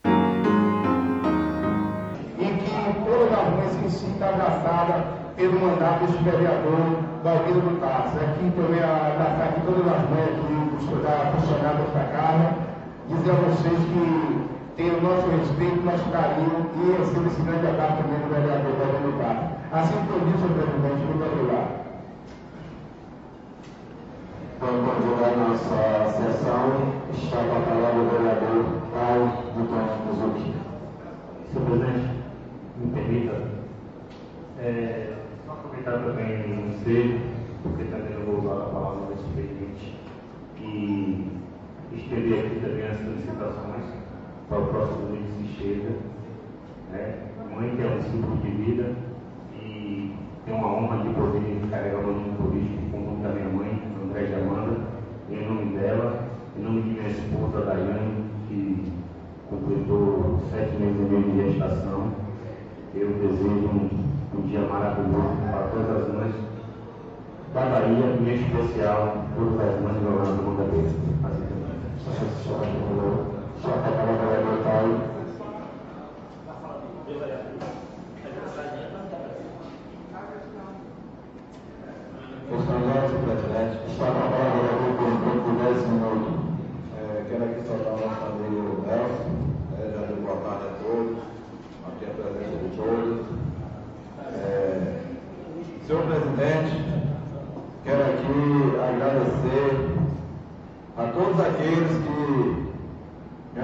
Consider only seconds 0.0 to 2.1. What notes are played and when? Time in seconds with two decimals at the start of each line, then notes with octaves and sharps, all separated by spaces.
0.04 F#2 D#3 F#3 A#3
0.44 G#2 F#3 G#3
0.83 F#2 F3 C4
1.24 D#2 D#3 F#3 D#4
1.63 G#2 D#3 F#3 D#4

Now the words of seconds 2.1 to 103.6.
e que todas as mães em si está abraçada pelo mandato deste vereador Valdir do Tarso. Aqui também abraçar aqui todas as mães aqui, da funcionária desta casa, dizer a vocês que tem o nosso respeito, nosso carinho e receba esse grande abraço também do vereador Valdir do Tarso. Assim eu disse, senhor presidente, muito obrigado. Vamos continuar nossa sessão. Está com a palavra o vereador Caio do Tom Muzuki. Senhor presidente, me permita, é, só aproveitar também o ensejo, porque também eu vou usar a palavra do expediente, e estender aqui também as felicitações para o próximo mês que chega. Né? Mãe que é um símbolo de vida e tem uma honra de poder carregar o nome político com o nome da minha mãe, André de Amanda, em nome dela, em nome de minha esposa Daiane, que completou sete meses e meio de gestação eu desejo um, um dia maravilhoso para todas as mães da Bahia, e em especial todas as mães do Leonardo Mangabeira. Assim também. Só a palavra vai voltar Senhor presidente, está com a palavra por de 10 minutos. É, quero aqui saudar o nosso amigo Nelson, é, já deu boa tarde a todos aqui a presença de todos. É, senhor presidente, quero aqui agradecer a todos aqueles que me